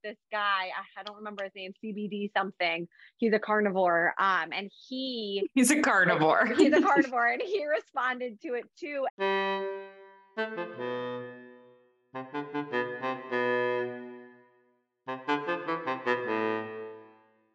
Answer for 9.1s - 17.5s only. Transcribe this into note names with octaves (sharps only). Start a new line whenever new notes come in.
G3
A3
F3
B2
C3
D3
D3
B2
C3
B2
C3
D3
F3
E3
C3
B2
A2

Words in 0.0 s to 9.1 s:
this guy, I, I, don't remember his name, CBD something. He's a carnivore. Um, and he he's a carnivore. he's a carnivore, and he responded to it too.